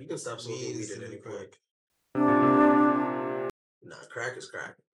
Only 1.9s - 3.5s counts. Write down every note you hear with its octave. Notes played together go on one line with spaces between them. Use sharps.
C3 D4
A#2
C3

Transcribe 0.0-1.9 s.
You can stop smoking Weed weed at any new point. crack.